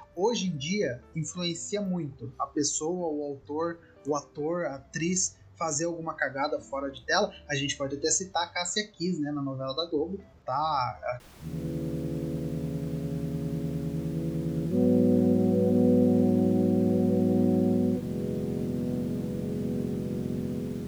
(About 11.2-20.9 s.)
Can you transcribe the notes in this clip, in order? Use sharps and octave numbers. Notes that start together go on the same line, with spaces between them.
D#2 C#3 E3
G#2 F#3 B3 D#4
F#1 E2 B2 G#3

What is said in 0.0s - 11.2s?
hoje em dia influencia muito a pessoa, o autor, o ator, a atriz fazer alguma cagada fora de tela. A gente pode até citar a Cássia Kiss, né, na novela da Globo, tá?